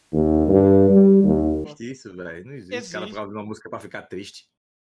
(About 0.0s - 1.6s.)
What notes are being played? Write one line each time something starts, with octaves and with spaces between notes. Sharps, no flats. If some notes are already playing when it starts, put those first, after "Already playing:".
D#2
G2
G3
D#2